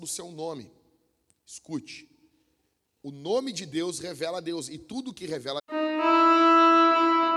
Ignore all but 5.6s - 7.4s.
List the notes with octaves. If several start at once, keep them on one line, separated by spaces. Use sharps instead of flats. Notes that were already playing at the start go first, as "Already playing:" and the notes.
D#4
E4
E4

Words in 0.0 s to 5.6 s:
do seu nome. Escute. O nome de Deus revela a Deus, e tudo que revela